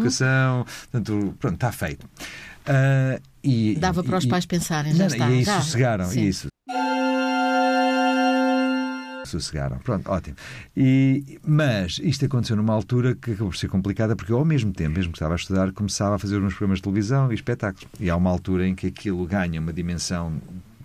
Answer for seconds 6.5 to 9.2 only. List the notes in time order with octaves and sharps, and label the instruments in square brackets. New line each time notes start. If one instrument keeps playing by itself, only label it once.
[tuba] C4 [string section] C5 A5 F6 [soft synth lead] F#5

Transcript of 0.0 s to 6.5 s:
Educação, portanto, pronto, está feito. Uh, e, Dava para os pais pensarem, já não, está. E aí já. sossegaram, isso,